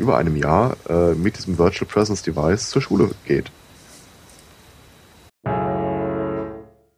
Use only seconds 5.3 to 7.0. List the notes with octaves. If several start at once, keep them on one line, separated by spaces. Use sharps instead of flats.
C#2 F#2 A2